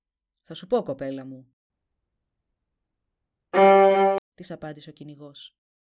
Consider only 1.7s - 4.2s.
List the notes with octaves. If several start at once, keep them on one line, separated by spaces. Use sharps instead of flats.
G3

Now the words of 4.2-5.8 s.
της απάντησε ο κυνηγός.